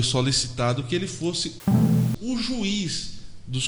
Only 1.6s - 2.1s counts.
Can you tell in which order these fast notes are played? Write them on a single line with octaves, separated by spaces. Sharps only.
G3 B2 A3 E3